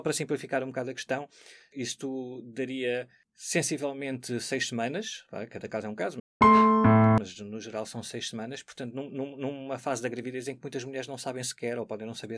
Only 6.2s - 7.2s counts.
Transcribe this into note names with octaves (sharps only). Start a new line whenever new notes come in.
A3 C6
A2